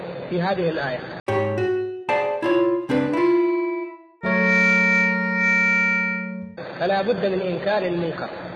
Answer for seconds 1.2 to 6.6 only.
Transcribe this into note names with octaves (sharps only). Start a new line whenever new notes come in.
G#2 G4 C#5
F#4
G#4 C5 D5 F#5 A5
E4 F4 C#5
C#2 C4 D4 B4
E4 F4
F#3 A3 A#4 C#5